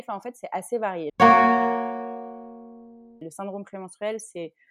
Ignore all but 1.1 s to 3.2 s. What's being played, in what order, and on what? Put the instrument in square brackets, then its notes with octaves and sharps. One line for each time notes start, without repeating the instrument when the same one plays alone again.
[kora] A#3 F#4 C#5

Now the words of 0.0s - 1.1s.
Enfin en fait c'est assez varié.